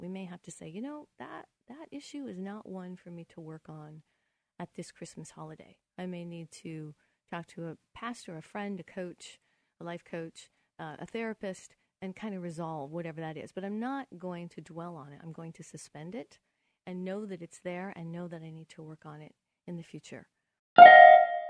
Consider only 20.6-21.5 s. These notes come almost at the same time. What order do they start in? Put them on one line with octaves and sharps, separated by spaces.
F5 F#5 D#5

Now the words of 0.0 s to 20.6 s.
We may have to say, you know, that that issue is not one for me to work on at this Christmas holiday. I may need to talk to a pastor, a friend, a coach, a life coach, uh, a therapist, and kind of resolve whatever that is. But I'm not going to dwell on it. I'm going to suspend it and know that it's there and know that I need to work on it in the future.